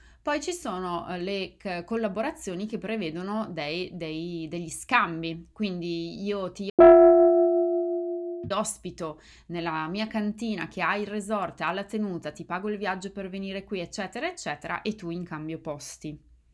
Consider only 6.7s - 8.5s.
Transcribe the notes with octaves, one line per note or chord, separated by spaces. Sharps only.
F4 E5 F#5